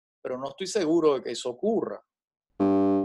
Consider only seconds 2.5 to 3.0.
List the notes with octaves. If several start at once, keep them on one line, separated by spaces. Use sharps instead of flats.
G2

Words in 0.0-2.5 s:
pero no estoy seguro de que eso ocurra.